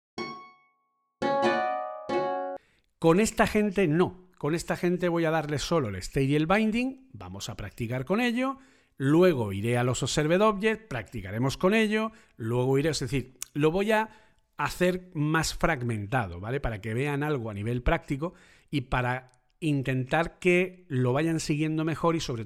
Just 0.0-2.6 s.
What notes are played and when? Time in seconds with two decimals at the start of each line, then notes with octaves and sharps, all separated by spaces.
0.18 C#6
1.22 C#4
1.42 D5 D#5 F#5 B5
2.09 C#4 F#4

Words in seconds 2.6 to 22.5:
Con esta gente no. Con esta gente voy a darles solo el state y el binding, vamos a practicar con ello, luego iré a los observed objects, practicaremos con ello, luego iré, es decir, lo voy a hacer más fragmentado, ¿vale? Para que vean algo a nivel práctico y para intentar que lo vayan siguiendo mejor y sobre